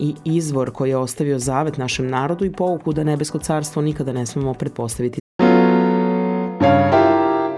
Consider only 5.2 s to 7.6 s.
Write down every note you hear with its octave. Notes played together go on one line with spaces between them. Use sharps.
F#3 A3 B3 C#4 F4
G2 C#3 C#5 F5
E4 F4 G4 A#4 E5